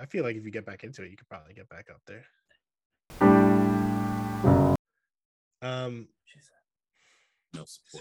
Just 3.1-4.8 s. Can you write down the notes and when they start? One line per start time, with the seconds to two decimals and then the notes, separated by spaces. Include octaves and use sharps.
3.21 A2 G3 D4 G4
4.44 G1 F#2 C#3 F#3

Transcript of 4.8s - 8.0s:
Um, no support.